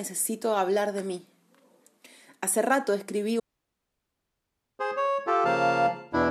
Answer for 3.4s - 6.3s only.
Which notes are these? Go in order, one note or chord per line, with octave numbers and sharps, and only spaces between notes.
G#4 C5
C#5
F4 G4 A4
C#3 F3 A#3 F5 A5
E2 B2 D4 E4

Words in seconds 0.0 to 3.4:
necesito hablar de mí. Hace rato escribí